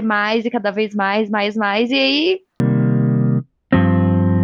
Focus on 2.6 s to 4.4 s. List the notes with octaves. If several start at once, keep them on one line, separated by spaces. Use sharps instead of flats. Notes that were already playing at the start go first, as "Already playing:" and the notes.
Already playing: C3 D#3 G3 A#3
G2 F3 C4